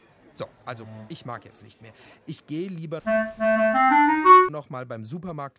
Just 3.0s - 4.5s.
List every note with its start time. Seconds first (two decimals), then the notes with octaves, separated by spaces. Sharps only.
3.06 A3
3.40 A3
3.57 A3
3.74 C4
3.91 D4
4.08 D#4
4.25 F#4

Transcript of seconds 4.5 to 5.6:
noch mal beim Supermarkt